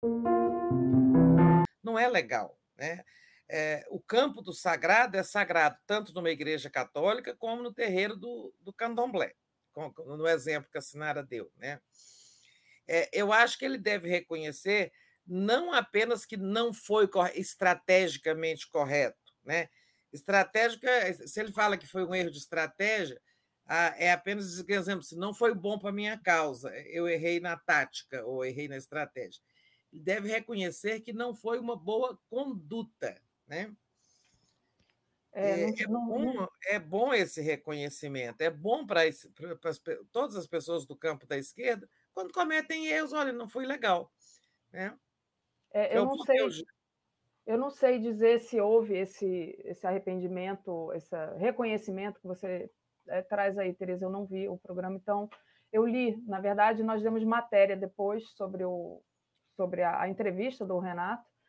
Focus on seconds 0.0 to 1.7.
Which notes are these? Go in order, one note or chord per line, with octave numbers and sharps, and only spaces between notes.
A#3
F4
F4
C3
C3
E3
F3